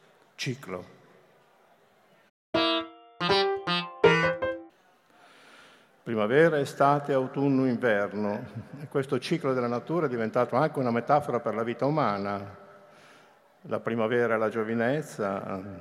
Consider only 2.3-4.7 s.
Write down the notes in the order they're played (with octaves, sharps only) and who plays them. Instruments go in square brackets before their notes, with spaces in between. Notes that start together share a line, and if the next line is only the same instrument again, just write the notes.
[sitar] A#3 [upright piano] E4
[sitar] F3
[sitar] G3 [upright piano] G4
[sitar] F3
[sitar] E3 [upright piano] A#4
[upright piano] C5
C5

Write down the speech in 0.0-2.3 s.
ciclo.